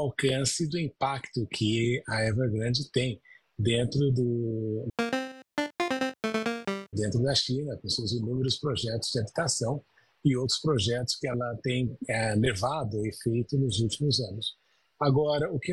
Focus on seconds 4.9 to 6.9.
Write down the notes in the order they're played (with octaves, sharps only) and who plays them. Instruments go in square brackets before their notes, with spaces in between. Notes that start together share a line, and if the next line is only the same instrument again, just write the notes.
[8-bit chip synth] A#3
C4
D4
F4
C4
C4
A3
A3
A#3
G3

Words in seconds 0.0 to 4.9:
alcance do impacto que a Evergrande tem dentro, do,